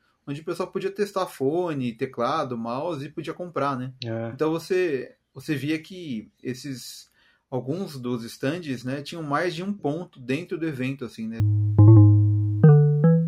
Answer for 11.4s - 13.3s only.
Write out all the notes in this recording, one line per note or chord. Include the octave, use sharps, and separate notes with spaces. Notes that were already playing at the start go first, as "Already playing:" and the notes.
Already playing: G#2
G#2
A2
G#2
D#3
D3
E3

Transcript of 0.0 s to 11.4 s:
onde o pessoal podia testar fone, teclado, mouse e podia comprar, né? É. Então você você via que esses alguns dos stands, né, tinham mais de um ponto dentro do evento, assim, né?